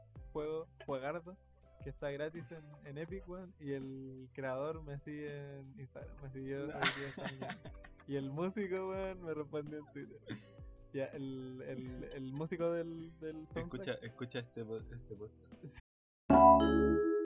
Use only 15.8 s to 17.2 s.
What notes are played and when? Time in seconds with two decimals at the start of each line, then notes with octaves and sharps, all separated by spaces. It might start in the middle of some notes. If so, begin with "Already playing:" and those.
16.30 D2 C#4 E5 F#5 B5
16.60 E4 G#4